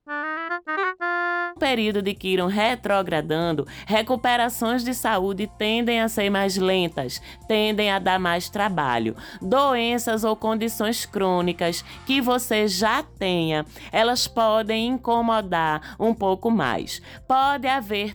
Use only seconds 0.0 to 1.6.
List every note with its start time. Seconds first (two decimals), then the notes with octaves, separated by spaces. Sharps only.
0.09 D4
0.23 D#4
0.37 E4
0.50 F4
0.67 D#4
0.77 G4
0.84 F#4
1.01 F4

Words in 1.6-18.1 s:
período de Quiron retrogradando, recuperações de saúde tendem a ser mais lentas, tendem a dar mais trabalho. Doenças ou condições crônicas que você já tenha, elas podem incomodar um pouco mais. Pode haver